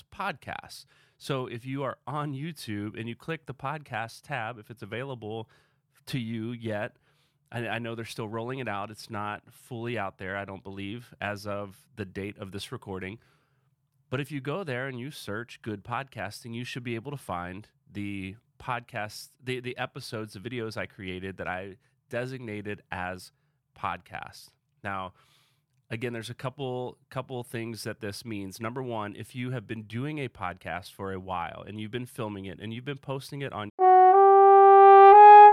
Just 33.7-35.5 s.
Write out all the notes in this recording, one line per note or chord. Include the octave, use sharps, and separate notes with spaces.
F#4
G4
G#4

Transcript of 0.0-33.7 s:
podcasts. So if you are on YouTube and you click the podcast tab, if it's available to you yet, I, know they're still rolling it out. It's not fully out there, I don't believe, as of the date of this recording. But if you go there and you search good podcasting, you should be able to find the podcasts, the, the episodes, the videos I created that I designated as podcasts. Now, again, there's a couple couple things that this means. Number one, if you have been doing a podcast for a while and you've been filming it and you've been posting it on